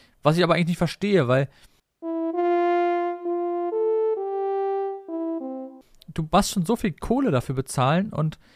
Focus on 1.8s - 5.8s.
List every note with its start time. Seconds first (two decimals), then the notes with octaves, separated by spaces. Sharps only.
2.03 E4
2.34 F4
3.26 F4
3.72 A4
4.17 G4
5.09 E4
5.40 C4